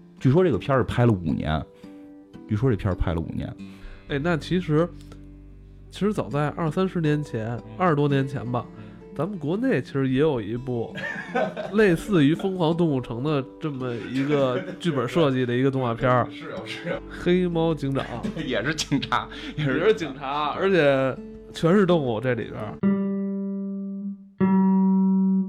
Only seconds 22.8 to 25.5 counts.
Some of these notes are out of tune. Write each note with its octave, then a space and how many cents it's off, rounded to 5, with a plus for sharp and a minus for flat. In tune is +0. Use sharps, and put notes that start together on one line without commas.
G3 +5
G3 -45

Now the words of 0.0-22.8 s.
据说这个片儿拍了五年，据说这片儿拍了五年。哎，那其实其实早在二三十年前，二十多年前吧。咱们国内其实也有一部类似于《疯狂动物城》的这么一个剧本设计的一个动画片儿， 是有是黑猫警长也是警察，也是警察，而且全是动物这里边儿。